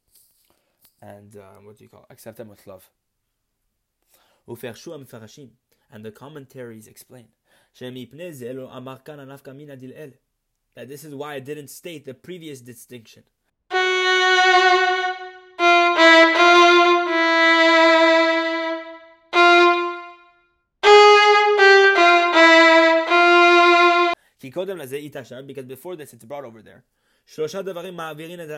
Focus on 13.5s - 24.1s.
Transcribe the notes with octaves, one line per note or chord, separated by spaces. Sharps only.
F#4
F4
E4
F4
E4
F4
G#4
G4
F4
E4
F4